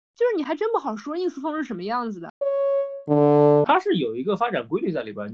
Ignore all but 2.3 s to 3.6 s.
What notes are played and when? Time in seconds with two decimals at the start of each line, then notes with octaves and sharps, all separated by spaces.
2.42 C#5
3.09 D3